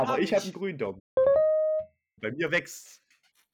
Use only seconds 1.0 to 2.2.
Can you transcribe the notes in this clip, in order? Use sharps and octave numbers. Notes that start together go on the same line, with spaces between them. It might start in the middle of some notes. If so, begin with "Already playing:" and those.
C5
C#5
D#5